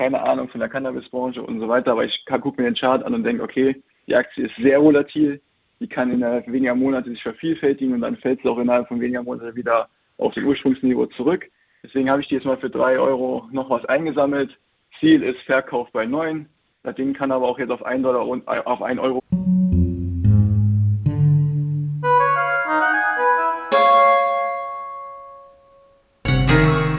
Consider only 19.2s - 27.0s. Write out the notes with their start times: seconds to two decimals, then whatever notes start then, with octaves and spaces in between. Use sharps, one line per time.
19.32 F#3
19.72 F2
20.24 G#2
21.06 D3
22.03 B4
22.20 C#5
22.36 F5
22.67 D#4
22.81 F#5
22.94 G#5
23.18 B4
23.37 E4
23.72 C#5 F5
26.25 G1 C3 C#5 F#5
26.48 D#3 G#4 E5
26.65 C#6 E6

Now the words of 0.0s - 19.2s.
keine Ahnung von der Cannabisbranche und so weiter, aber ich gucke mir den Chart an und denke, okay, die Aktie ist sehr volatil. Die kann innerhalb weniger Monate sich vervielfältigen und dann fällt sie auch innerhalb von weniger Monaten wieder auf den Ursprungsniveau zurück. Deswegen habe ich jetzt mal für drei Euro noch was eingesammelt. Ziel ist Verkauf bei neun. Das Ding kann aber auch jetzt auf einen Dollar und auf einen Euro